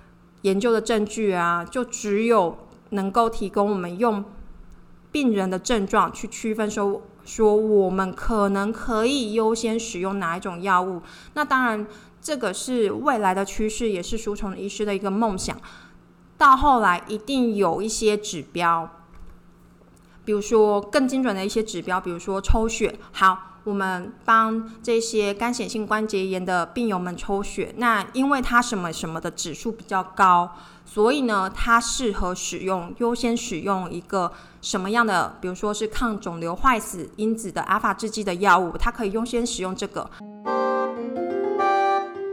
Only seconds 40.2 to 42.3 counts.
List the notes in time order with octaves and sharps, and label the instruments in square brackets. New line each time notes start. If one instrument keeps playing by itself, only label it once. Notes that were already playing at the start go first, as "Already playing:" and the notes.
Already playing: [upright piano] G#3
[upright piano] A#3 [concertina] D4 G4 C5
[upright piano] A#3
C4
F4
G4
G#4
[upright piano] F4 [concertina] G4 D5 G5
[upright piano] G4